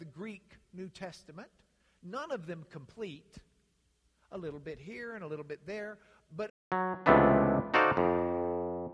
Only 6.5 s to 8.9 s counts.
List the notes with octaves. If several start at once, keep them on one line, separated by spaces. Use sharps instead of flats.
F#3
C#2 C3 E3 A3 B3 D4
D#4 F#4 A4 C5 D5 F5
F2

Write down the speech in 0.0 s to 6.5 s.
Greek New Testament, none of them complete, a little bit here and a little bit there, but